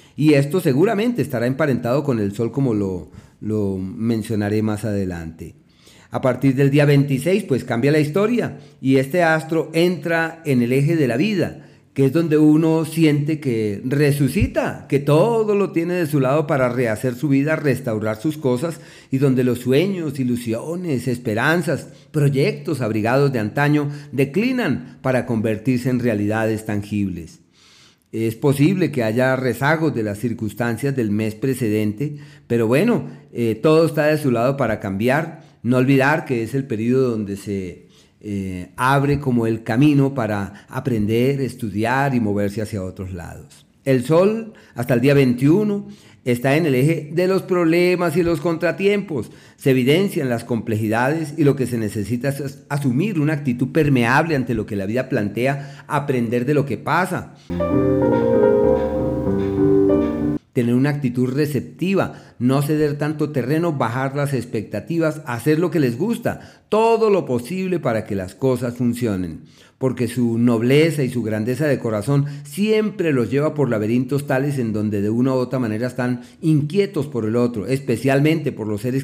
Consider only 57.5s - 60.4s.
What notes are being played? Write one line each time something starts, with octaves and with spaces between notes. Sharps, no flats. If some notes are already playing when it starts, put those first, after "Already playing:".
Already playing: F2
D5
C3 G3 D4
C5
A#2 A#4
A#4
C5
G#3 C4 D#4
A#4
D2 C5
C3 D#3
G2
D3 G3
D#2 D5
D3